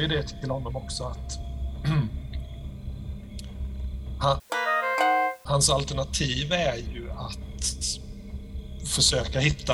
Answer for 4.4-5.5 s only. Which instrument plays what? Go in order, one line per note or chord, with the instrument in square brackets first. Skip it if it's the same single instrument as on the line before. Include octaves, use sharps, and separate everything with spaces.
[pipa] A#3 [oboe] B4
[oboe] D#5
C5
[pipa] D#3 F#5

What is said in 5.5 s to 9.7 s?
hans alternativ är ju att försöka hitta